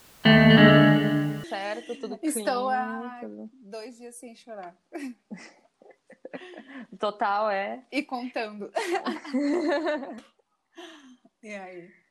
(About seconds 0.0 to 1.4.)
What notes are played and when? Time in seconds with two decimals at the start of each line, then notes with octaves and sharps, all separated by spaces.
0.25 D#2 A3
0.50 A3
0.57 D3 G#3